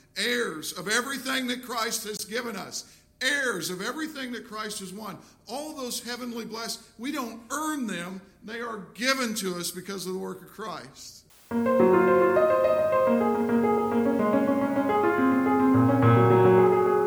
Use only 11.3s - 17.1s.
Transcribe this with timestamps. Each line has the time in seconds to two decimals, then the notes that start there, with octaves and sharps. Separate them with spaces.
11.51 A#3
11.66 C5
11.80 F#3
11.93 F4
12.08 C5
12.22 F4
12.36 D#5
12.50 C5
12.64 D#5
12.78 D#5
12.92 C5
13.07 A#3
13.20 G#4
13.34 A#3
13.49 A#3
13.63 G#4
13.77 G#4
13.92 A#3
14.05 C#4
14.19 G#3
14.33 C#4
14.48 C#4
14.61 C#4
14.76 C#4
14.89 G#4
15.03 F4
15.18 C4
15.32 C4
15.46 G#4
15.59 C4
15.74 A#2
15.88 C#4
16.02 A#2
16.17 F#3
16.30 F#3
16.45 F#3
16.58 G#4
16.72 G#4
16.86 G#4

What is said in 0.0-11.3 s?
heirs of everything that Christ has given us heirs of everything that Christ has won. All those heavenly blessings, we don't earn them, they are given to us because of the work of Christ.